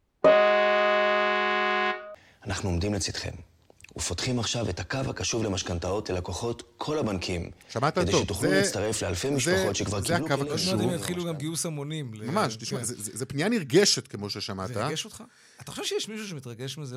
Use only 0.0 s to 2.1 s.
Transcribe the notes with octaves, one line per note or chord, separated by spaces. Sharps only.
G#3 F#4 D#5